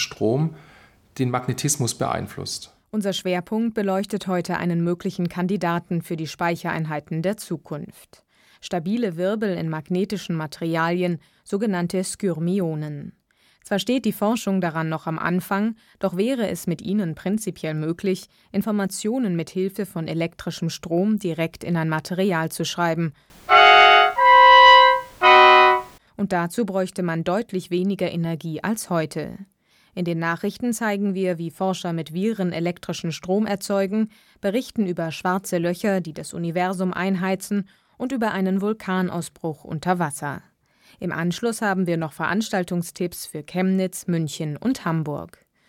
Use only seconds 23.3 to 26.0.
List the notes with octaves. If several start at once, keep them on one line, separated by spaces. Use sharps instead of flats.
F#4 G#4 D#5 F5 F#5
C5 B5
C4 F#4 D#5 B5